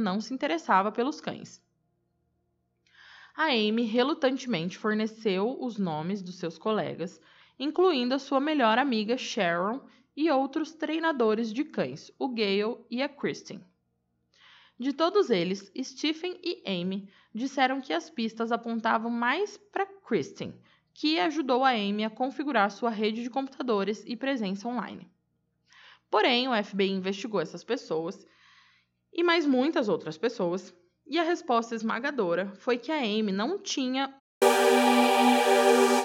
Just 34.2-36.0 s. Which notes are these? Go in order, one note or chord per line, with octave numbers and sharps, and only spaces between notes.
B3 G4 A#4 D5 G5 G#5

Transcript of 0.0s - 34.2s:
não se interessava pelos cães. A Amy relutantemente forneceu os nomes dos seus colegas, incluindo a sua melhor amiga Sharon e outros treinadores de cães, o Gale e a Kristen. De todos eles, Stephen e Amy disseram que as pistas apontavam mais para Kristen, que ajudou a Amy a configurar sua rede de computadores e presença online. Porém, o FBI investigou essas pessoas e mais muitas outras pessoas, e a resposta esmagadora foi que a Amy não tinha